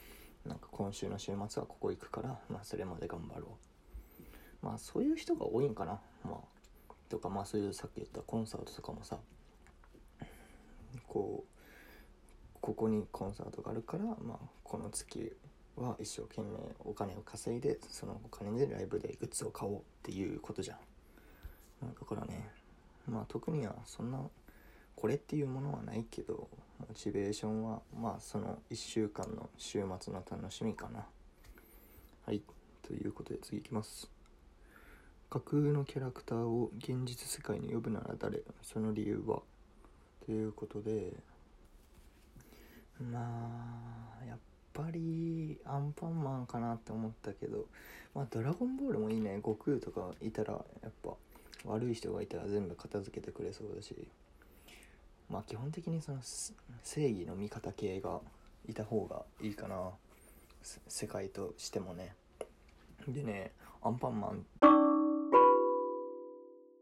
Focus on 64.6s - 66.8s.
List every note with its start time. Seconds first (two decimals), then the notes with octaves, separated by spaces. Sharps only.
64.62 C#4 D#4 D5 C#6 D6 E6
65.32 F4 G4 B4 B5